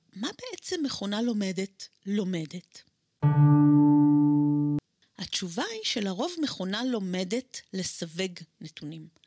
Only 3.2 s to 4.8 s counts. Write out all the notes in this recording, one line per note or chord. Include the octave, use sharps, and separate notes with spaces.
D3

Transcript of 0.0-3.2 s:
מה בעצם מכונה לומדת לומדת?